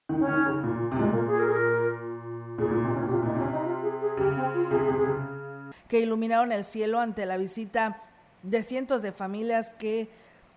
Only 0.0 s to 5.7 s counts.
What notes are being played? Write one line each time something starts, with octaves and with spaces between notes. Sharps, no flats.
D#3
C#4
D#3
C#3
A#2
C3
A#2 G#3
A#3
G#4
A#4
G#4
A#4
A#2 G#4
A#2
C3 D#4
C#4
A#2
G4
C3 F4
A#2 D#4
C3 C#4
D#4
F4
G#4
G#4
C#3 G4
C4
F4
C3 G#4
G#4
C3
G#4
C#3